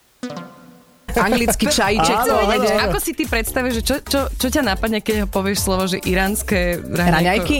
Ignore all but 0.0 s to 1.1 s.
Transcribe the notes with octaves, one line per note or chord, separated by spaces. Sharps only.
B3
D3
F3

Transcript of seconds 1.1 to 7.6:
anglický čajíček. Áno, áno. Ako si ty predstavíš, že čo, čo, čo ťa napadne, keď ho povieš slovo, že iránske raňajko, Raňajky?